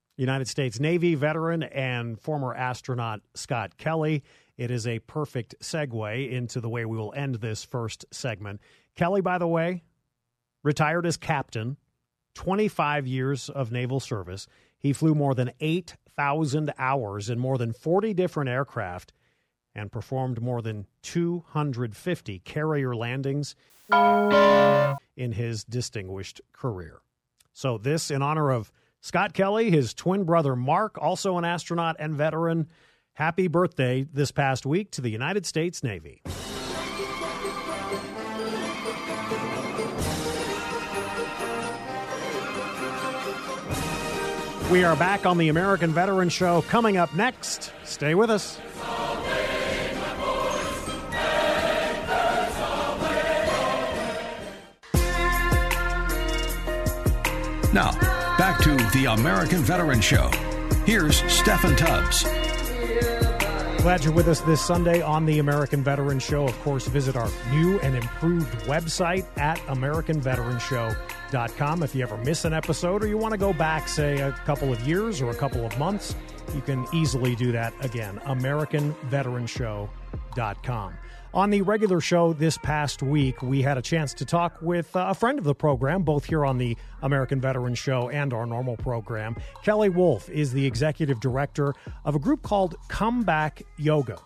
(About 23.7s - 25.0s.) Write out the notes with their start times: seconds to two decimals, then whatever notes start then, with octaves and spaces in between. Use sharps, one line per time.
23.92 G#3 F5 B5 F6
24.32 C#3 D5 C6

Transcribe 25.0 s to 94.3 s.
in his distinguished career. So, this in honor of Scott Kelly, his twin brother Mark, also an astronaut and veteran. Happy birthday this past week to the United States Navy. We are back on the American Veteran Show. Coming up next, stay with us. Now, back to the American Veteran Show. Here's Steffan Tubbs. Glad you're with us this Sunday on the American Veteran Show. Of course, visit our new and improved website at AmericanVeteranShow.com if you ever miss an episode or you want to go back, say, a couple of years or a couple of months, you can easily do that again. AmericanVeteranShow.com. On the regular show this past week, we had a chance to talk with uh, a friend of the program, both here on the American Veteran Show and our normal program. Kelly Wolf is the executive director of a group called Comeback Yoga.